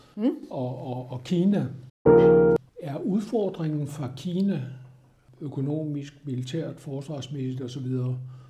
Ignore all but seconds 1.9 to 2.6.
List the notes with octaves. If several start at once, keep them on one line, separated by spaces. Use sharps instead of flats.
D#2 C#3 F3 A#3 A#4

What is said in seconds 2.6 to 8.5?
Er udfordringen fra Kina økonomisk, militært, forsvarsmæssigt osv.,